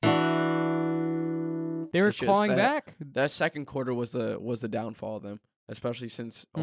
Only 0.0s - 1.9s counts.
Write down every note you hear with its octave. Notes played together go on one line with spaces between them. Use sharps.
E3 D4 F#4